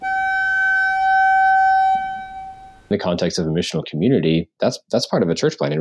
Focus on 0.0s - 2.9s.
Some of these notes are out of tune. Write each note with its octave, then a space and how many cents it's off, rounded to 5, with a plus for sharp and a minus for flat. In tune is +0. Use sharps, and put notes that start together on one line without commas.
G5 -40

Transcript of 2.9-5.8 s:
the context of a missional community. That's that's part of a church planting